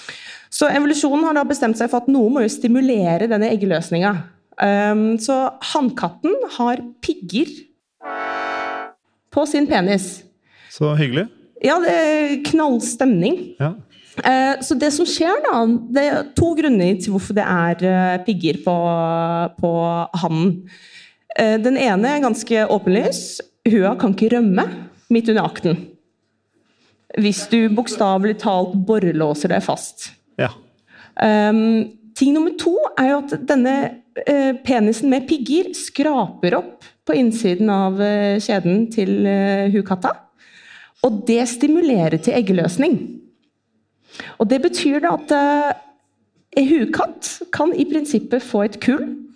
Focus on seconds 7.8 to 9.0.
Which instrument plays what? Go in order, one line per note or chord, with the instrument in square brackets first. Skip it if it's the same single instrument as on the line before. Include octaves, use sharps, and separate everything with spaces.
[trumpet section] A#3 C#4 E4 G4 A4 F#5